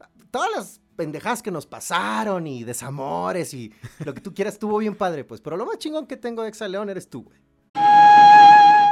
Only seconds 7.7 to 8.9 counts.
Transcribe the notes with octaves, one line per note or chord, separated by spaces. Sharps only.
G#5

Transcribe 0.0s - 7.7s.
Todas las pendejadas que nos pasaron y desamores y lo que tú quieras estuvo bien padre, pues. Pero lo más chingón que tengo de Exa León eres tú, güey.